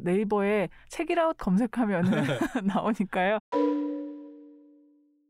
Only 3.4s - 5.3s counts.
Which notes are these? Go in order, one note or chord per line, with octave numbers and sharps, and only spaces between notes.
D4 A#4 B4 C#5 B5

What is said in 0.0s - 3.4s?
네이버에 책이라웃 검색하면 나오니까요.